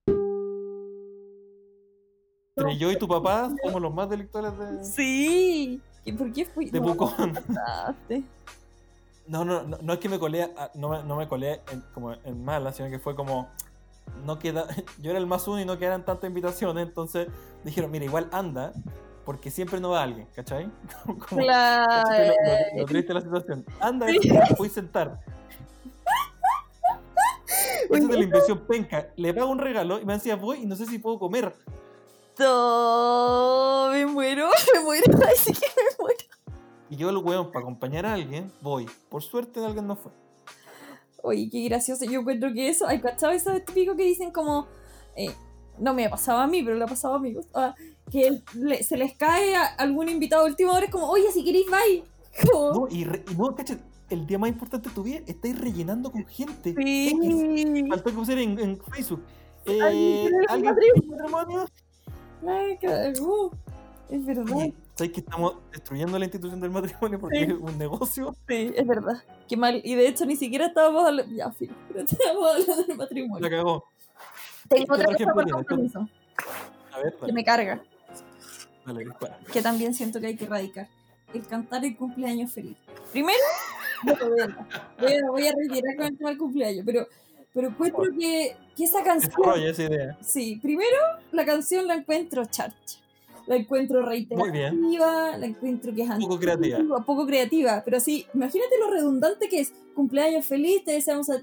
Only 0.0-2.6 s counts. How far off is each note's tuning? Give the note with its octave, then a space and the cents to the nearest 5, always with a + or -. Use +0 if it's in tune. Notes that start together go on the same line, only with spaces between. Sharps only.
G4 +35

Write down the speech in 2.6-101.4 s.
Entre yo y tu papá somos los más delictuales de, Sí, ¿y por qué fui? de no, Pucón. No, no, no, no es que me colé, a- no, me- no me colé en, como en mala, sino que fue como, no queda, yo era el más uno y no quedaran tantas invitaciones, entonces dijeron, mira, igual anda, porque siempre no va alguien, ¿cachai? Como- Claro. ¿cachai? Lo, lo- lo triste de la situación. Anda, Sí. te puedes sentar. Esa es de la inversión penca. Le pago un regalo y me decía, voy y no sé si puedo comer. No, me muero, me muero, ay, sí que me muero. Y yo, el weón, para acompañar a alguien, voy. Por suerte, alguien no fue. Oye, qué gracioso. Yo encuentro que eso, hay cachado eso es típico que dicen como, eh, no me ha pasado a mí, pero le ha pasado a amigos, ah, que le- se les cae a algún invitado a última hora, es como, oye, si queréis, bye. Como, No, y, re- y no, cacha, el día más importante de tu vida estáis rellenando con gente. X. sí. Faltó que pusiera en, en Facebook. Eh, ¿Alguien matrimonio. Ay, cagó. Es verdad. Oye, ¿sabes que estamos destruyendo la institución del matrimonio porque Sí. es un negocio? Sí, es verdad. Qué mal. Y de hecho ni siquiera estábamos hablando. Ya, fin. Pero estábamos hablando del La matrimonio. cagó. Tengo ¿Qué otra cosa por compromiso. A ver, Que dale, me carga. dale, dispara. Que también siento que hay que erradicar. El cantar el cumpleaños feliz. Primero, no, voy, a, voy, a, voy a retirar con el tema del cumpleaños. Pero, pero encuentro que, que esa canción. Desarrolla esa idea. Sí, primero la canción la encuentro charcha. La encuentro reiterativa, la encuentro que es Poco creativa. antigua, poco creativa, pero sí, imagínate lo redundante que es cumpleaños feliz, te deseamos a